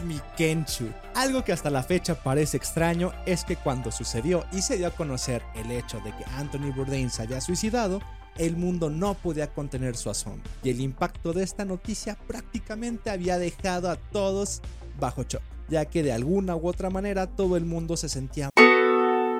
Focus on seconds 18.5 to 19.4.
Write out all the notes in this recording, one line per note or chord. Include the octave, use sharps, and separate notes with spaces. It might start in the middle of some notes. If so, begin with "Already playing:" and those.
B3 F#4 A4 C#6